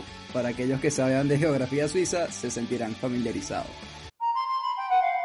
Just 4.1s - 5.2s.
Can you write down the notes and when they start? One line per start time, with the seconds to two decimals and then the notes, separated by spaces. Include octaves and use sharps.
4.20 A#5
4.34 C6
4.48 C6
4.62 B5
4.77 G5
4.89 F#5
5.02 F5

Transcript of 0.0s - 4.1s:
para aquellos que saben de geografía suiza se sentirán familiarizados.